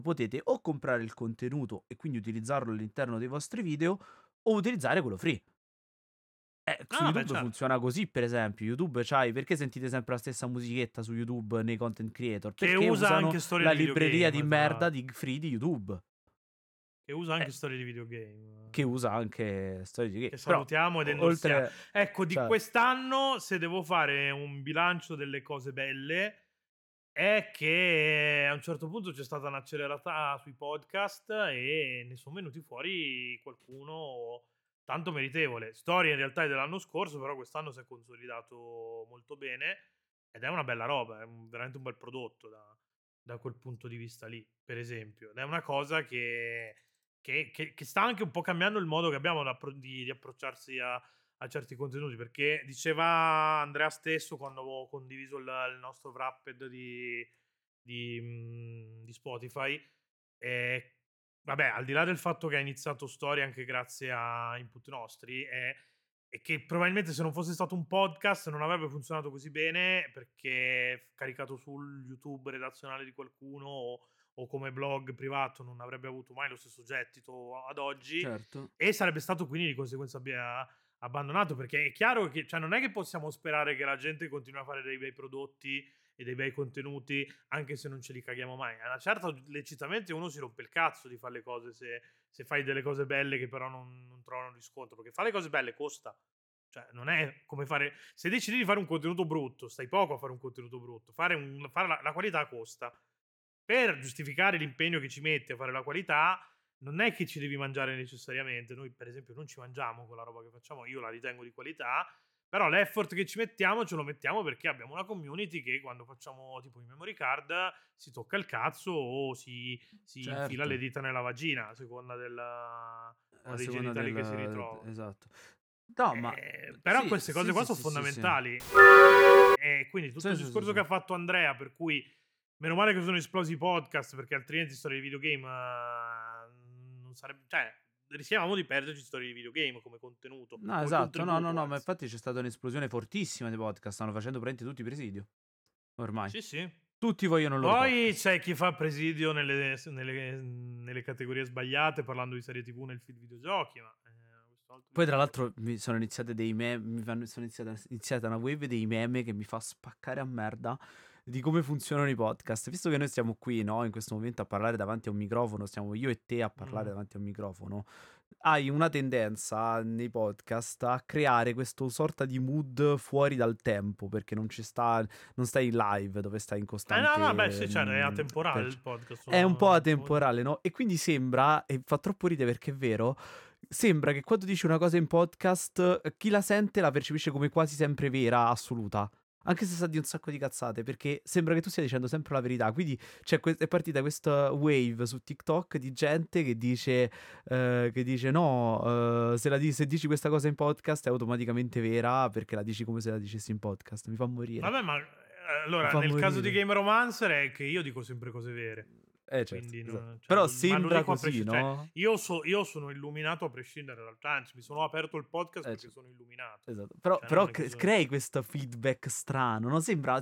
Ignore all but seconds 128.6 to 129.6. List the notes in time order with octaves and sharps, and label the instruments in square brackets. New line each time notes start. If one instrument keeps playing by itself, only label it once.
[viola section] G4 B4 C#5 [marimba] D#6 F6 A6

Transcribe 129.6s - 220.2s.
e quindi tutto il discorso che ha fatto Andrea per cui meno male che sono esplosi i podcast perché altrimenti storie di videogame eh, non sarebbe cioè rischiavamo di perderci storie di videogame come contenuto No, come esatto, no, no, no, ma infatti c'è stata un'esplosione fortissima dei podcast, stanno facendo praticamente tutti i presidio. Ormai. sì sì Tutti vogliono loro. poi c'è chi fa presidio nelle, nelle- nelle categorie sbagliate parlando di serie tv nel feed videogiochi ma eh, Poi, tra l'altro, mi sono iniziate dei meme. Mi fanno, sono iniziata, iniziata una wave dei meme che mi fa spaccare a merda di come funzionano i podcast. Visto che noi stiamo qui, no, in questo momento a parlare davanti a un microfono, stiamo io e te a parlare Mm. davanti a un microfono. Hai una tendenza nei podcast a creare questo sorta di mood fuori dal tempo perché non ci sta, non stai in live dove stai in Eh, costante. no, no, beh, sì, cioè, è mm, atemporale per- il podcast. è un po' atemporale, no? E quindi sembra, e fa troppo ridere perché è vero, sembra che quando dici una cosa in podcast, eh, chi la sente la percepisce come quasi sempre vera, assoluta. Anche se sa di un sacco di cazzate, perché sembra che tu stia dicendo sempre la verità. Quindi que- è partita questa wave su TikTok di gente che dice, eh, che dice no, eh, se, la di- se dici questa cosa in podcast è automaticamente vera perché la dici come se la dicessi in podcast. Mi fa morire. Vabbè, ma eh, allora, nel caso di morire. Game Romancer è che io dico sempre cose vere. Eh, certo, quindi esatto. non- cioè, Però sembra così, no? cioè, io, so- io sono illuminato a prescindere in realtà, anzi mi sono aperto il podcast Eh, perché certo. sono illuminato. Esatto. Però, Cioè, però cre- sono- crei questo feedback strano, no? Sembra,